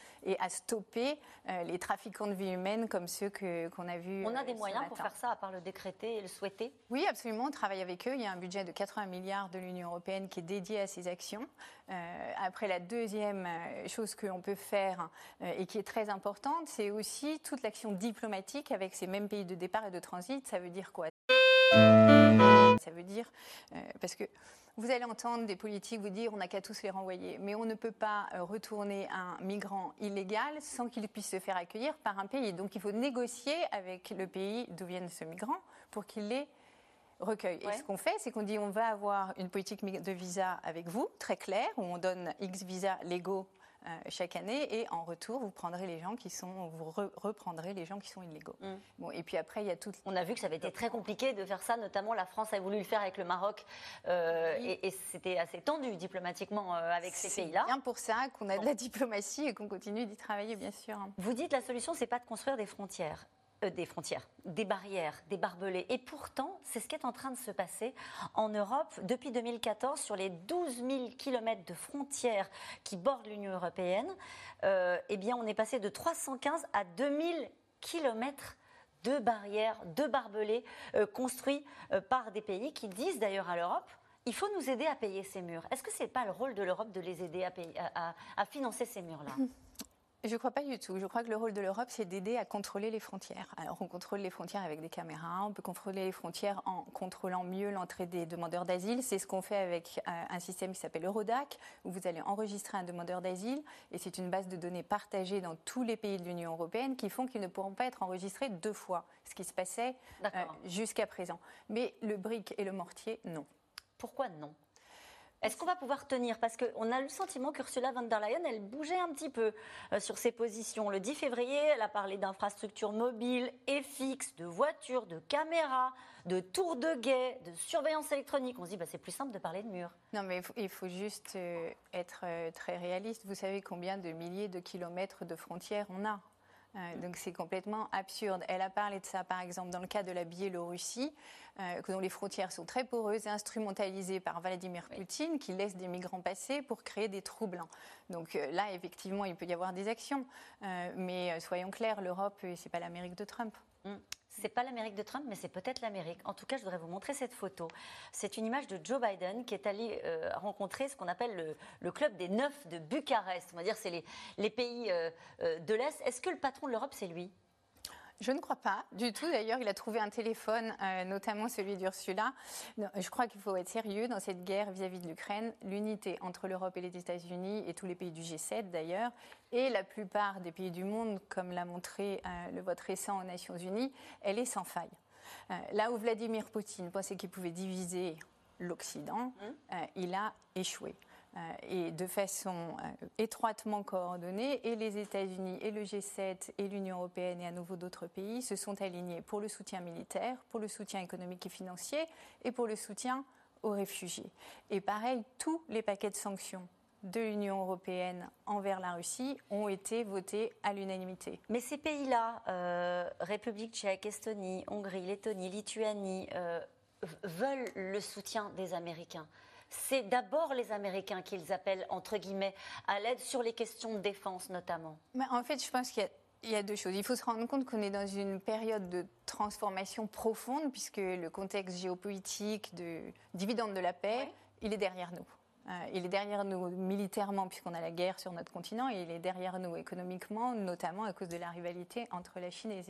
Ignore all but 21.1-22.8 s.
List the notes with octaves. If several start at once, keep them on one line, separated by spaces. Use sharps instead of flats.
C5
A2 E5
D4
F#3 G#3 B4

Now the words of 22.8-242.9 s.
Ça veut dire parce que vous allez entendre des politiques vous dire on n'a qu'à tous les renvoyer, mais on ne peut pas retourner un migrant illégal sans qu'il puisse se faire accueillir par un pays. Donc il faut négocier avec le pays d'où vient ce migrant pour qu'il ait recueil. Et ce qu'on fait, c'est qu'on dit on va avoir une politique de visa avec vous, très claire, où on donne X visas légaux euh, chaque année et en retour vous prendrez les gens qui sont vous reprendrez les gens qui sont illégaux. Mm. Bon et puis après il y a tout. On a vu que ça avait été très compliqué de faire ça, notamment la France a voulu le faire avec le Maroc euh, et, c'était assez tendu diplomatiquement euh, avec ces pays-là. C'est bien pour ça qu'on a de la diplomatie et qu'on continue d'y travailler bien sûr. Vous dites la solution c'est pas de construire des frontières. Euh, des frontières, des barrières, des barbelés. Et pourtant, c'est ce qui est en train de se passer en Europe depuis 2014 sur les 12 000 kilomètres de frontières qui bordent l'Union européenne. Euh, eh bien, on est passé de 315 à 2000 kilomètres de barrières, de barbelés euh, construits par des pays qui disent d'ailleurs à l'Europe il faut nous aider à payer ces murs. Est-ce que ce n'est pas le rôle de l'Europe de les aider à financer ces murs-là? Je ne crois pas du tout. Je crois que le rôle de l'Europe, c'est d'aider à contrôler les frontières. Alors, on contrôle les frontières avec des caméras, on peut contrôler les frontières en contrôlant mieux l'entrée des demandeurs d'asile. C'est ce qu'on fait avec euh, un système qui s'appelle Eurodac, où vous allez enregistrer un demandeur d'asile, et c'est une base de données partagée dans tous les pays de l'Union européenne qui font qu'ils ne pourront pas être enregistrés deux fois, ce qui se passait euh, jusqu'à présent. Mais le brick et le mortier, non. Pourquoi non? Est-ce qu'on va pouvoir tenir? Parce qu'on a le sentiment qu'Ursula von der Leyen, elle bougeait un petit peu euh, sur ses positions. Le 10 février, elle a parlé d'infrastructures mobiles et fixes, de voitures, de caméras, de tours de guet, de surveillance électronique. On se dit, bah, c'est plus simple de parler de murs. Non, mais il faut juste euh, être euh, très réaliste. Vous savez combien de milliers de kilomètres de frontières on a? Euh, donc c'est complètement absurde. Elle a parlé de ça, par exemple, dans le cas de la Biélorussie, euh, dont les frontières sont très poreuses, instrumentalisées par Vladimir Poutine, qui laisse des migrants passer pour créer des troubles. Donc euh, là, effectivement, il peut y avoir des actions. mais soyons clairs, l'Europe, c'est pas l'Amérique de Trump. Mm. C'est pas l'Amérique de Trump, mais c'est peut-être l'Amérique. En tout cas, je voudrais vous montrer cette photo. C'est une image de Joe Biden qui est allé euh, rencontrer ce qu'on appelle le, club des neufs de Bucarest. On va dire c'est les, pays euh, euh, de l'Est. Est-ce que le patron de l'Europe, c'est lui? Je ne crois pas du tout. D'ailleurs, il a trouvé un téléphone, euh, notamment celui d'Ursula. Je crois qu'il faut être sérieux dans cette guerre vis-à-vis de l'Ukraine. L'unité entre l'Europe et les États-Unis et tous les pays du G7 d'ailleurs, et la plupart des pays du monde, comme l'a montré euh, le vote récent aux Nations Unies, elle est sans faille. Euh, là où Vladimir Poutine pensait qu'il pouvait diviser l'Occident, mmh. il a échoué. Euh, et de façon euh, étroitement coordonnée. Et les États-Unis, et le G7, et l'Union européenne, et à nouveau d'autres pays se sont alignés pour le soutien militaire, pour le soutien économique et financier, et pour le soutien aux réfugiés. Et pareil, tous les paquets de sanctions de l'Union européenne envers la Russie ont été votés à l'unanimité. Mais ces pays-là, euh, République tchèque, Estonie, Hongrie, Lettonie, Lituanie, veulent le soutien des Américains c'est d'abord les Américains qu'ils appellent, entre guillemets, à l'aide sur les questions de défense notamment Mais En fait, je pense qu'il y a deux choses. Il faut se rendre compte qu'on est dans une période de transformation profonde, puisque le contexte géopolitique de dividende de la paix, il est derrière nous. Euh, il est derrière nous militairement, puisqu'on a la guerre sur notre continent, et il est derrière nous économiquement, notamment à cause de la rivalité entre la Chine et les